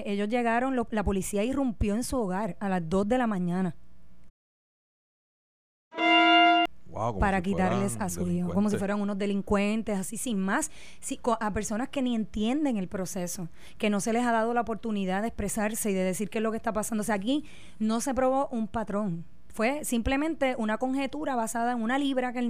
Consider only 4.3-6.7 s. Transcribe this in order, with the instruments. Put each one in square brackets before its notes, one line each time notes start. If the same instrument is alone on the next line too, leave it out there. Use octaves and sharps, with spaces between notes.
[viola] E4 F5